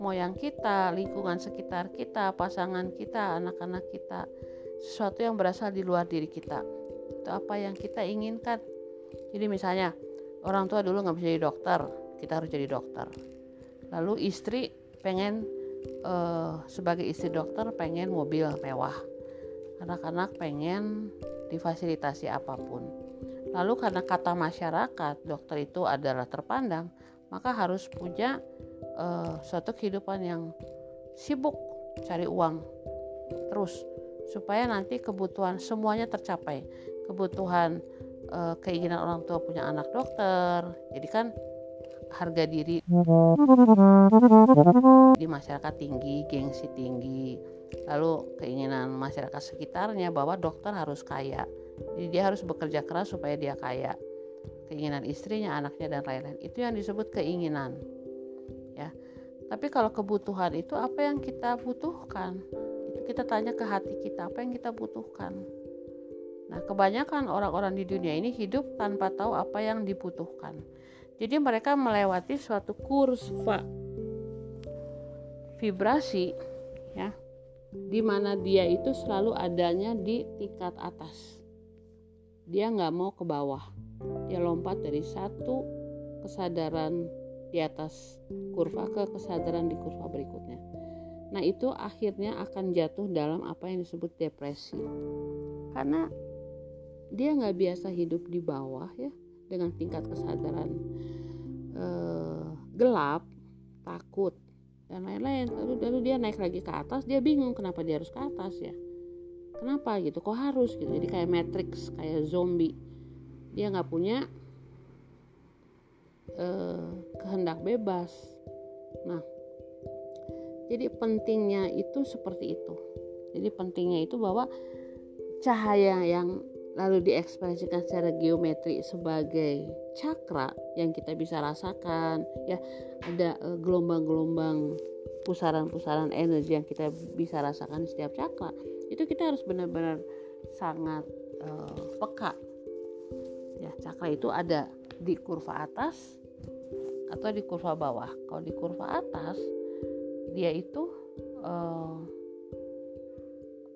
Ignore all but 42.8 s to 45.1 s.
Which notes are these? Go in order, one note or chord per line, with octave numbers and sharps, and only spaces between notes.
F3
E3
D4
C4
B3
A3
G3
A3
B3
A3
C4
D3
F3
B3
C4